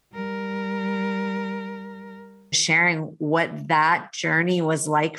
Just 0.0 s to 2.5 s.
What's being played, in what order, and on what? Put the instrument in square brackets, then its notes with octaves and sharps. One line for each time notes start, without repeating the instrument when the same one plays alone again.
[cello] G3 A#4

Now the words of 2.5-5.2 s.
sharing what that journey was like